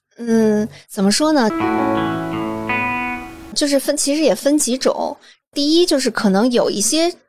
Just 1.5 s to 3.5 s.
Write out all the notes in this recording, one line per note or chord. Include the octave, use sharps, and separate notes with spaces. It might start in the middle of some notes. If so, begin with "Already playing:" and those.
Already playing: E4
A2 F#4
C#4
E3
A2
B3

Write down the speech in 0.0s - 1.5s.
嗯，怎么说呢？